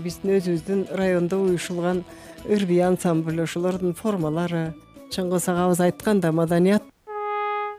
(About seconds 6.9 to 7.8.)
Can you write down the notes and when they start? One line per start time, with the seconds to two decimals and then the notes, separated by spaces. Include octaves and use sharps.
7.09 G#4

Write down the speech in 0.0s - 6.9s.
биздин өзүбүздүн райондо уюшулган ырбий ансамбль ошолордун формалары чыңгыз агабыз айткан да маданият